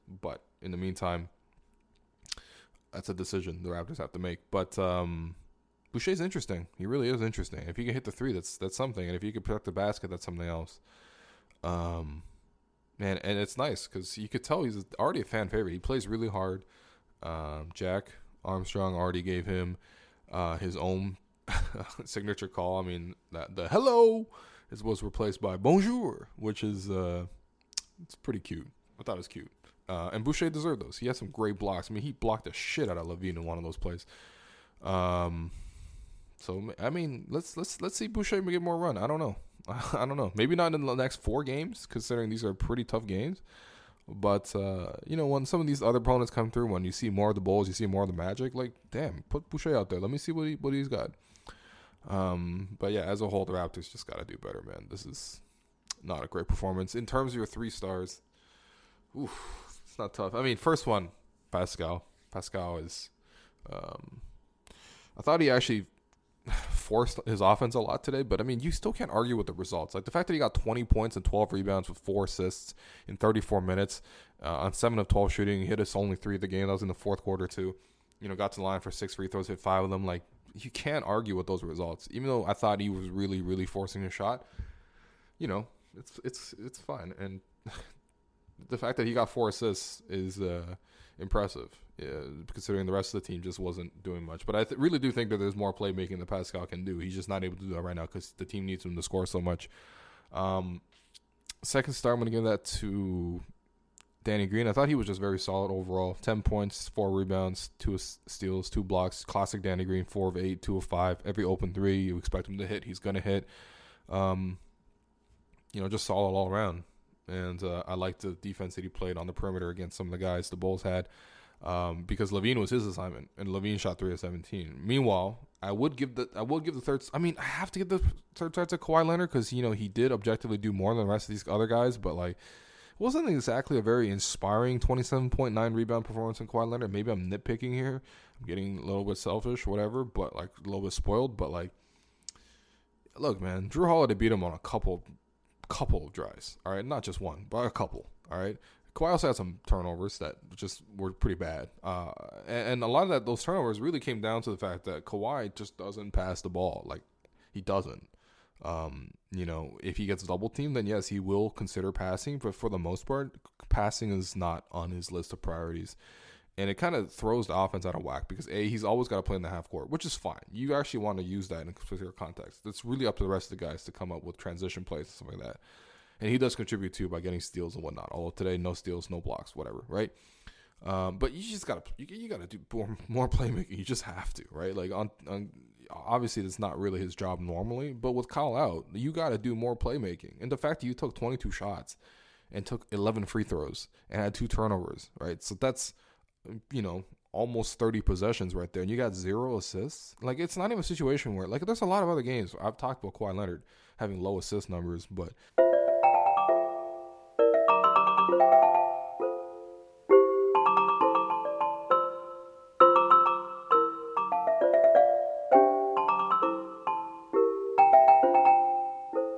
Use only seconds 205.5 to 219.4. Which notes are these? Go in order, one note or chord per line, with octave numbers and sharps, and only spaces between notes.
F4 C5 E5
D5
E5
G5 A#5
F5 A5
G5 A#5
A#5 D6
F4 A4 C5 E5
E4 A#4 D5
E5
A#5 D6
C6 E6
A#5 D6
A#5 D6
A#5 D6
F4 C5
E5 G5
E5 G5
F5 A5
F5 A5
F4 A4 C5
E4 G4 C5
A5 C6
A#5 D6
A#5 D6
A#5 D6
E4 A4 C5 A5 C6
A#5 D6
A5 C6
D5
A5 C6
F4 C5 C6 E6
F4 C5 C6 E6
A#5 D6
C6 E6
A#5 D6
E4 A#4 C6 E6
A#5 D6
F5 A5
E5
F4 C5 D5
E5
E5
D5 F5
D4 G4 C5 E5 G5
A5 C6
A#5 D6
A#5 D6
C6 E6
E4 A4 C5 A#5 D6
A5 C6
E4 G4 A#4
G5 A#5
E5 G5
G5 A#5
D4 F4 C5
G5 A#5
G5 A#5
E4 A4 C5